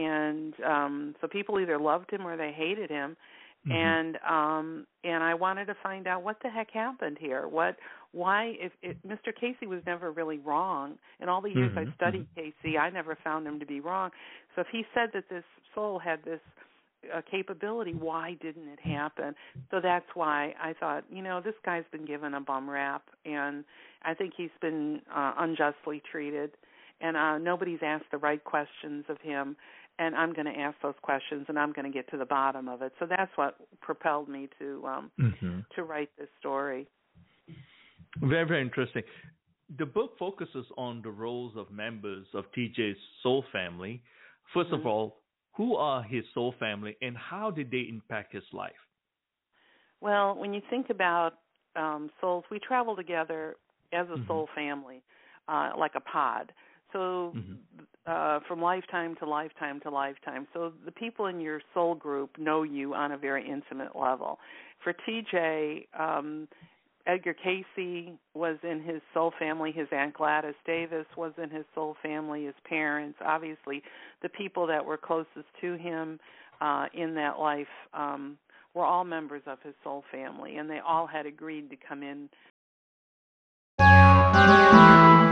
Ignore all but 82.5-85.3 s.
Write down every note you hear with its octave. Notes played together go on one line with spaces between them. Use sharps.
F#2 C#5 G#5
G3 C4 G4 F#6
G#3 C#5
E3 A3 E4